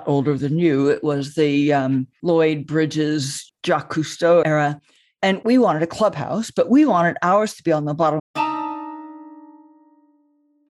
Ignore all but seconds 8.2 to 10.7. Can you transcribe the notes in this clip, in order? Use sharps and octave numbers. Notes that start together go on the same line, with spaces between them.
D4 D#4 E5 A5 A#5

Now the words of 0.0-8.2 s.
older than you. It was the um, Lloyd Bridges, Jacques Cousteau era. And we wanted a clubhouse, but we wanted ours to be on the bottom